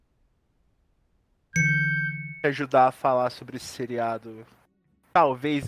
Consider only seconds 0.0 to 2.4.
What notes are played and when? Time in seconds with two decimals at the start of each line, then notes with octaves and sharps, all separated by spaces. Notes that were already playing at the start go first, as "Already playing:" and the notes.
1.56 D3 E3 G6 C#7